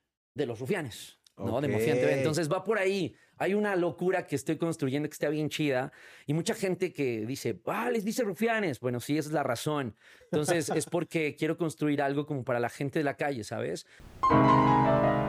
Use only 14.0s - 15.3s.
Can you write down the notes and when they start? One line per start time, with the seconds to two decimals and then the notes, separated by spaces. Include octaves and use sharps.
14.23 C6
14.30 C#2 C3 D#3 G#3 B5 C#6
14.44 B5
14.48 A#5 C6
14.62 B5
14.67 G#5 A#5
14.85 D5 E5
15.04 D#5 F5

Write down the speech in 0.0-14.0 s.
de los rufianes. ¿no? De. Entonces va por ahí. Hay una locura que estoy construyendo que está bien chida y mucha gente que dice, ah, les dice rufianes. Bueno, sí, esa es la razón. Entonces es porque quiero construir algo como para la gente de la calle, ¿sabes?